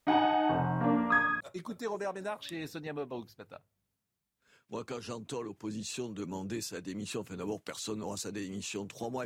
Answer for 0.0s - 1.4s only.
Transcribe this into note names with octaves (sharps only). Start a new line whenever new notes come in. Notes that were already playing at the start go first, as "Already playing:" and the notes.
D#4 F#5 G#5 A5
F1
A#3 D4
D#6 G#6